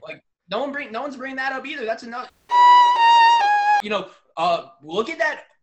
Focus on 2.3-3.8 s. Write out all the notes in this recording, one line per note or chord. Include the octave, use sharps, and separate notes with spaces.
B5
A#5
G#5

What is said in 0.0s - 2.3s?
like no one bring no one's bringing that up either. That's another.